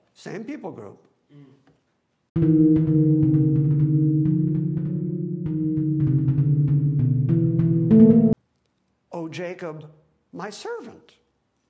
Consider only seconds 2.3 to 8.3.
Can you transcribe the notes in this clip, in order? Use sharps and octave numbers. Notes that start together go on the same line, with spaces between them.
E3
D#3
D#3
D3
C3
C#3
D3
D#3
D3
D#3
E3
F3
F#3
F3
F3
F#3
D#3
D3
C#3
C3
C3
C#3
D3
C#3
B2
E3
E3
A3
A#3
A3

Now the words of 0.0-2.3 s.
Same people group. Mm.